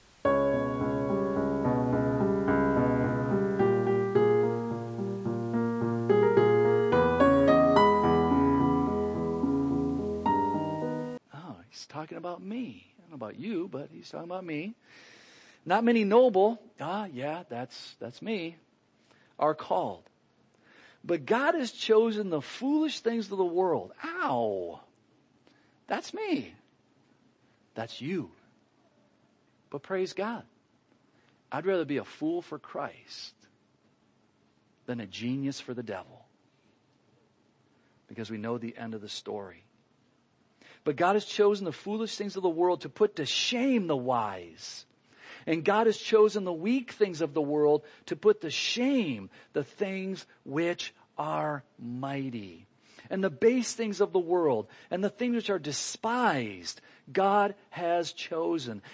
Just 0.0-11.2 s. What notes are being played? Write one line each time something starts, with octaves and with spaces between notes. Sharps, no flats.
C#2 C#5
B2
C#2
G3
C#2
B2
C#2
G3
C#2
B2
C#2
G3
A#2 G4
G3 G4
A#2 G#4
A#3
A#2
G3
A#2
A#3
A#2
G3 G#4
A#4
A#2 G#4
A#3
E2 B4
C#3 C#5
E2 D#5
G#3 B5
E2
C#3
E2
G#3
E2
C#3
E2
G#3
G2 A#5
D#3
B3